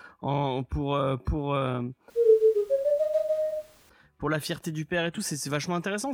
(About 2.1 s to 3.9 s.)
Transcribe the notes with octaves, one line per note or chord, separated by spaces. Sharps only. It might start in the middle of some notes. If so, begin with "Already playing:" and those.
A#4
A4
A4
G#4
C#5
D5
D#5
D#5
D#5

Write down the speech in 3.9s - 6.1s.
pour la fierté du père et tout. C'est, vachement intéressant.